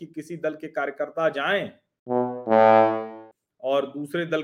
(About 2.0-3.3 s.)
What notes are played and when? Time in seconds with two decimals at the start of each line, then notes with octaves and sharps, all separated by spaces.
2.08 B2
2.47 A2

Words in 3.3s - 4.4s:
और दूसरे दल